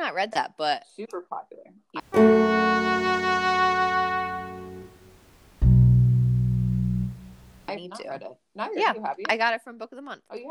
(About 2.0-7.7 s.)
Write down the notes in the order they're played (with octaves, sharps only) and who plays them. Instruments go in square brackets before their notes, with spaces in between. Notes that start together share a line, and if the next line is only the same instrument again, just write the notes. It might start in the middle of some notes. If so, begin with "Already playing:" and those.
[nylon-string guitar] F#2 A3 [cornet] F#4
[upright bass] B1 F#3